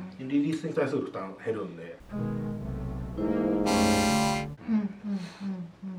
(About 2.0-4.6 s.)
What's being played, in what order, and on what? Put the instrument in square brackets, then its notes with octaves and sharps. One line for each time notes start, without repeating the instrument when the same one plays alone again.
[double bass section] B2 D#3 G#3
B1 C3 A3
[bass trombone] G#2 [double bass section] E3 A3 A#3 [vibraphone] E4 C5
[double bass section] B1 F#2 C#4 [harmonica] G3 F4 [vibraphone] A3
[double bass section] D3